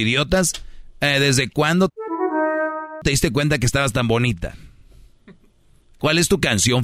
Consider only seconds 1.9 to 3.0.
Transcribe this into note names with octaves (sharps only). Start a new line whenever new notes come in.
A4
E4
F#4
D#4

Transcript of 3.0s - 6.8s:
te diste cuenta que estabas tan bonita? ¿Cuál es tu canción